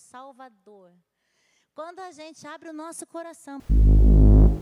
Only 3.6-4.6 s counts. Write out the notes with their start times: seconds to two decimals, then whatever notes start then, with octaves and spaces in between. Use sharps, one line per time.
3.69 G#1